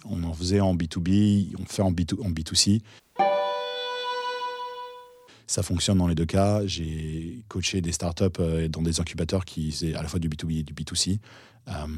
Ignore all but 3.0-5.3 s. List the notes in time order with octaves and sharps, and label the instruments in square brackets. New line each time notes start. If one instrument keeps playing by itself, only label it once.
[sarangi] B4 [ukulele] D5 G5